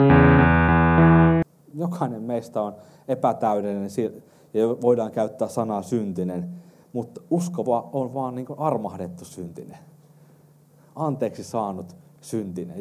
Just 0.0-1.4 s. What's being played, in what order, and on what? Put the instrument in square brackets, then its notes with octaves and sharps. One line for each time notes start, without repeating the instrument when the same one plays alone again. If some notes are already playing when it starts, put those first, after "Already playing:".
Already playing: [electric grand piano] C#3
E2
E2
E2
E3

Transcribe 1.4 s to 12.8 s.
jokainen meistä on epätäydellinen ja voidaan käyttää sanaa syntinen, mutta uskova on vaan niin armahdettu syntinen. Anteeksi saanut syntinen.